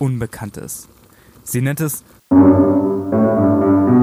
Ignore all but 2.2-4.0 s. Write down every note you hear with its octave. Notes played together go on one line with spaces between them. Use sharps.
F#2
G2
G2
A2
G2
G2
B2